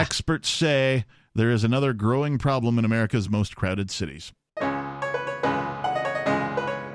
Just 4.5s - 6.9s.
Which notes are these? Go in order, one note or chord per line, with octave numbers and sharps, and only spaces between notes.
D#5
C#2 C#3 G#3 C#5
C#5
B4
C#5
C#2 C#3 G#3 B4
F#5
D#5
C#5
D#5
C#2 C#3 G#3 D#5
B4
C#5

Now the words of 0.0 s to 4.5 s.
experts say there is another growing problem in America's most crowded cities.